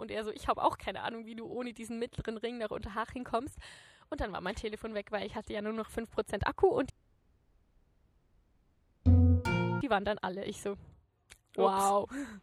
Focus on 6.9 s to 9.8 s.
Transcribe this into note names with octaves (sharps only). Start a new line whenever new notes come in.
F2 B3
A#2 F3 A#4